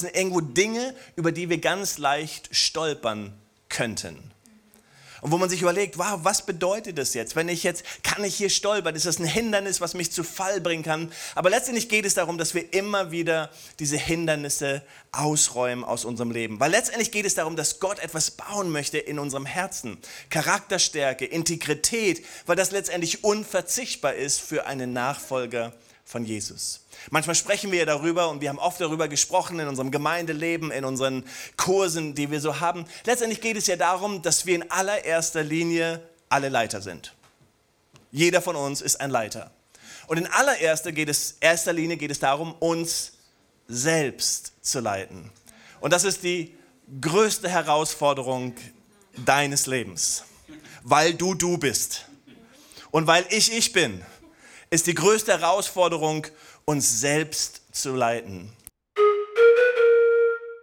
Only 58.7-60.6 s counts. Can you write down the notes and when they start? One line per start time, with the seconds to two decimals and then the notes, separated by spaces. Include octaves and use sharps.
58.97 G#4
59.36 A#4
59.56 B4
59.76 A#4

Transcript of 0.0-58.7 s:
sind irgendwo Dinge, über die wir ganz leicht stolpern könnten. Und wo man sich überlegt, wow, was bedeutet das jetzt? Wenn ich jetzt, kann ich hier stolpern? Ist das ein Hindernis, was mich zu Fall bringen kann? Aber letztendlich geht es darum, dass wir immer wieder diese Hindernisse ausräumen aus unserem Leben. Weil letztendlich geht es darum, dass Gott etwas bauen möchte in unserem Herzen. Charakterstärke, Integrität, weil das letztendlich unverzichtbar ist für einen Nachfolger von Jesus. Manchmal sprechen wir darüber und wir haben oft darüber gesprochen in unserem Gemeindeleben, in unseren Kursen, die wir so haben. Letztendlich geht es ja darum, dass wir in allererster Linie alle Leiter sind. Jeder von uns ist ein Leiter. Und in allererster geht es, erster Linie geht es darum, uns selbst zu leiten. Und das ist die größte Herausforderung deines Lebens, weil du du bist. Und weil ich ich bin, ist die größte Herausforderung, uns selbst zu leiten.